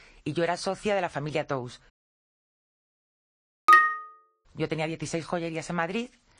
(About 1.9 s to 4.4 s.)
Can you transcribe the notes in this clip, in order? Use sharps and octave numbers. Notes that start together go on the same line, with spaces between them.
D#6 A#6